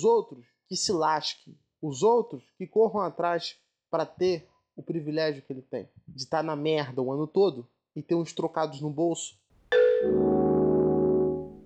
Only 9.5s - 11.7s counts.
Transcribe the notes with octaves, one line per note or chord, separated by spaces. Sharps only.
A4 B4
D#2 D#3 G#3 C#4 F#4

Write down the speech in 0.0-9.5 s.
outros que se lasquem. Os outros que corram atrás para ter o privilégio que ele tem de estar tá na merda o ano todo e ter uns trocados no bolso